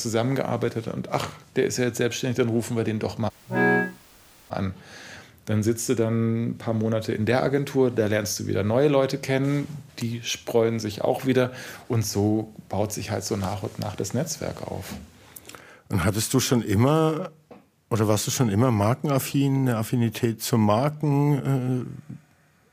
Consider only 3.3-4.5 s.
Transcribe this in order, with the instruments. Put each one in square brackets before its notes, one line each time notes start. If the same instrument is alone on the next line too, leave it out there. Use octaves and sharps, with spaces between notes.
[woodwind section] B2 F#3 B3 E4 G#4